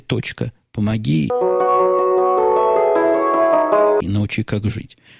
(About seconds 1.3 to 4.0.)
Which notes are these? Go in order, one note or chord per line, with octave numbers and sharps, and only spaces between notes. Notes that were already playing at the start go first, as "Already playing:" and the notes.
Already playing: B3
F#3
F#4
F#3
F#4
B3
A4
E5
G#4
E4
C#5
E4
D#4
G#3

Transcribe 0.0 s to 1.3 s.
точка. Помоги